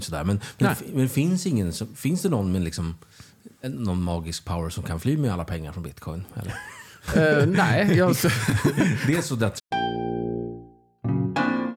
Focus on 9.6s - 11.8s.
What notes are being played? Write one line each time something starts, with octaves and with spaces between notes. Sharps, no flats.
A#1 G5
F#2 A#2 C#3
A2 F3 A#3 C4 D4 G#5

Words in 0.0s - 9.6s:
Sådär. Men, men, men finns, ingen finns det någon med liksom, någon magisk power som kan fly med alla pengar från bitcoin? Eller? Eh, nej, jag, Det är så